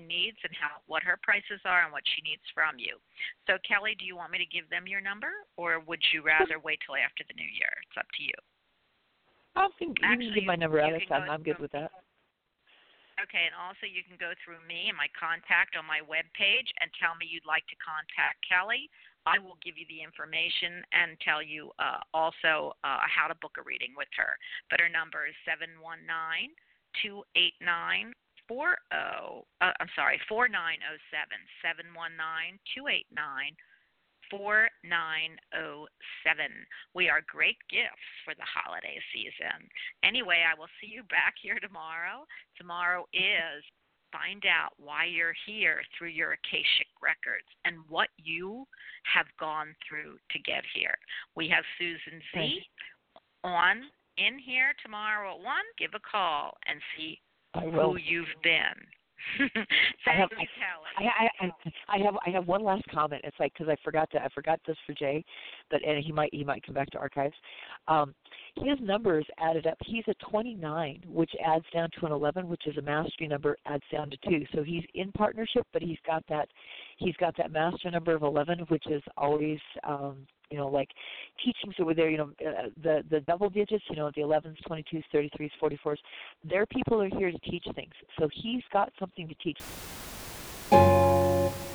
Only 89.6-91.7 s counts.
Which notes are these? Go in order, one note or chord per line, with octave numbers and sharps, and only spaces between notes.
F#2 C#3 F4 C#5 G5 G#5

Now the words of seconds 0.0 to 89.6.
needs and how what her prices are and what she needs from you. So, Kelly, do you want me to give them your number, or would you rather wait till after the new year? It's up to you. I think you Actually, can give my number out. I'm, I'm good with that. Okay, and also you can go through me and my contact on my webpage and tell me you'd like to contact Kelly. I will give you the information and tell you uh, also uh, how to book a reading with her. But her number is seven one nine two eight nine four zero. Uh, I'm sorry, four nine zero seven seven one nine two eight nine. 4907. We are great gifts for the holiday season. Anyway, I will see you back here tomorrow. Tomorrow is find out why you're here through your Akashic records and what you have gone through to get here. We have Susan Z on in here tomorrow at 1. Give a call and see who you've been. I have. I, I, I, I have, I have one last comment. It's like because I forgot to, I forgot this for Jay, but and he might, he might come back to archives. Um, his numbers added up. He's a 29, which adds down to an 11, which is a mastery number, adds down to two. So he's in partnership, but he's got that, he's got that master number of 11, which is always, um, you know, like teachings over there. You know, uh, the the double digits. You know, the 11s, 22s, 33s, 44s. Their people are here to teach things. So he's got something to teach.